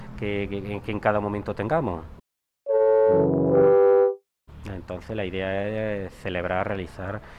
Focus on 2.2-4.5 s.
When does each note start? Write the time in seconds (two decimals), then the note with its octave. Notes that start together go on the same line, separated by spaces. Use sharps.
2.68 A4 C#5
3.09 F#2 C#3 E3
3.50 G4 B4